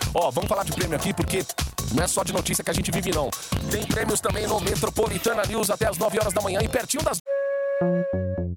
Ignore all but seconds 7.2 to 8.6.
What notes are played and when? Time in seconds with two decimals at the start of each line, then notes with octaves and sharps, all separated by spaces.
7.27 C#5
7.81 F3
8.13 F#2
8.38 F2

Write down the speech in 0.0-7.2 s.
Ó, vamos falar de prêmio aqui, porque não é só de notícia que a gente vive, não. Tem prêmios também no Metropolitana News até as 9 horas da manhã e pertinho das